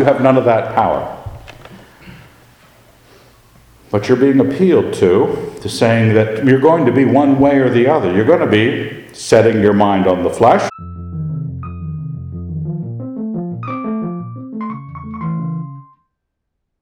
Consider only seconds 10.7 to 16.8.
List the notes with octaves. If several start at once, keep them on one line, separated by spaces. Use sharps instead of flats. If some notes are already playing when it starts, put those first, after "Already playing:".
Already playing: E6
F2
F2
D#3
C3
F2
F2 D#6
D#3
C3
F2
F2
D#3
F3
A#2
C4
A3
F3
A#2
D#6
C4 D6
A3
F3
A#2
C4
A3
C6
C#3 C#6
E2
C#6
A3
C#6
E3 C6
C#3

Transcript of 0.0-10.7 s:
You have none of that power. But you're being appealed to, to saying that you're going to be one way or the other. You're going to be setting your mind on the flesh.